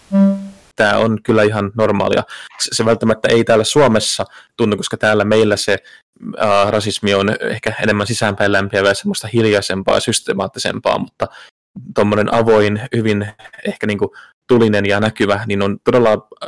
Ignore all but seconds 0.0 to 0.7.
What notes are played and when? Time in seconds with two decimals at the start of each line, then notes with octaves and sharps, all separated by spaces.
0.13 G3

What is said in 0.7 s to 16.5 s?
tämä on kyllä ihan normaalia. Se, se välttämättä ei täällä Suomessa tunnu, koska täällä meillä se äh, rasismi on ehkä enemmän sisäänpäin lämpiävää, semmoista hiljaisempaa ja systemaattisempaa, mutta tuommoinen avoin, hyvin ehkä niin kuin tulinen ja näkyvä, niin on todella